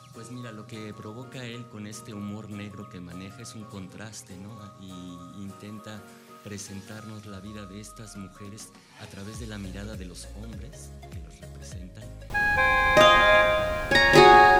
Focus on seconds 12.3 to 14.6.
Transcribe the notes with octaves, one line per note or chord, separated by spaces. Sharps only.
G#5
C5 G5 G#5
D#5 F5
C#5 G#5 A#5
F#4 G#4 C#5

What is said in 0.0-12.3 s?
Pues mira, lo que provoca él con este humor negro que maneja es un contraste, ¿no? Y intenta presentarnos la vida de estas mujeres a través de la mirada de los hombres que los representan